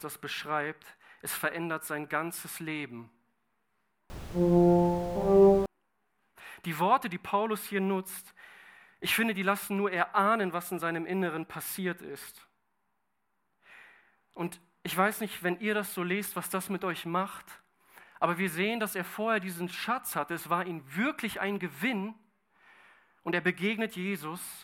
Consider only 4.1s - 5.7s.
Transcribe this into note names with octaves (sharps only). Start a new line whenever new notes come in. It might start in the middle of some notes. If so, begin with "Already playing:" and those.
F3
G3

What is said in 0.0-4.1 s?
das beschreibt. Es verändert sein ganzes Leben.